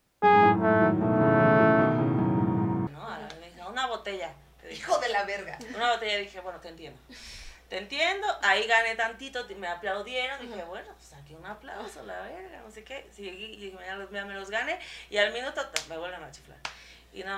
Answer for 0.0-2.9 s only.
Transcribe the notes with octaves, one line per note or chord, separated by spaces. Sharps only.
F#2 G#4
G#2
F#2 A2
G#2 A3
D#3 F#3
B2 D#3 A3
D#3
A2 C#3
C#3 E3
C#3 E3
B2 D#3
B2
A2 C#3
F#2 A2
G#2
G#2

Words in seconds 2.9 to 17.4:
¿no? Ah, Le dije, una botella. Hijo de la verga. Una botella y dije, bueno, te entiendo. Te entiendo, ahí gané tantito, me aplaudieron, dije, bueno, pues aquí un aplauso, la verga, no sé qué. Seguí y dije, ya, me los gané, y al minuto me vuelven a chiflar. Y nada